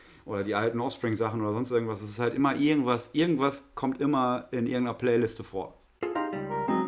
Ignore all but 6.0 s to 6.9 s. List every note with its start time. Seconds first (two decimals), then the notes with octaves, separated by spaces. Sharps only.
6.03 F4 G#4 A4
6.15 D#4 G4 F5 A#5 C6
6.33 C#2 G3
6.50 A#4
6.68 F#3 G#3 C4 D#4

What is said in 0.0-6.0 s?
oder die alten Offspring-Sachen oder sonst irgendwas. Es ist halt immer irgendwas, irgendwas kommt immer in irgendeiner Playliste vor.